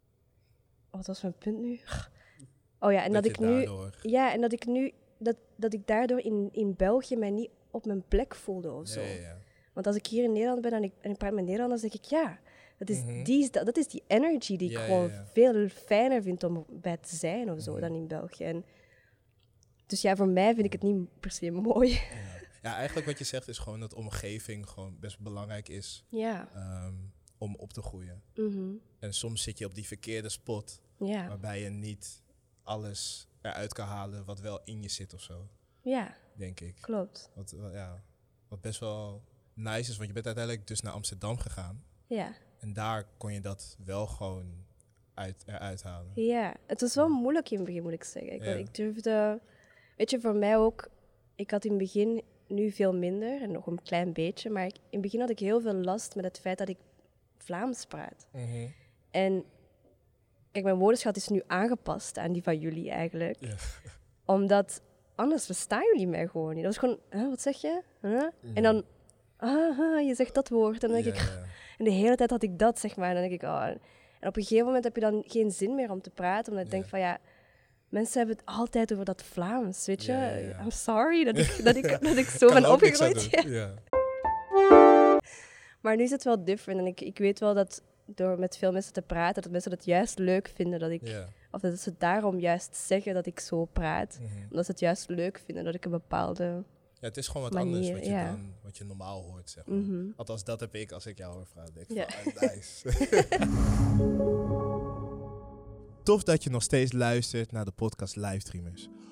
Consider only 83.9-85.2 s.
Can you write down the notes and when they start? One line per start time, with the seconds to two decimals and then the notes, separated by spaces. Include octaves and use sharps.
83.93 C5
84.25 A5
84.53 G4
84.70 D4 F4 A4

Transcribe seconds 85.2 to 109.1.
Maar nu is het wel different. En ik, ik weet wel dat door met veel mensen te praten, dat mensen het juist leuk vinden dat ik... Of dat ze daarom juist zeggen dat ik zo praat. Mhm. Omdat ze het juist leuk vinden dat ik een bepaalde... Ja, het is gewoon wat Manier, anders wat je, ja. dan, wat je normaal hoort, zeg maar. Mhm. Althans, dat heb ik als ik jou hoor vragen. Denk ik Ja. van, ah, nice. Tof dat je nog steeds luistert naar de podcast Livestreamers.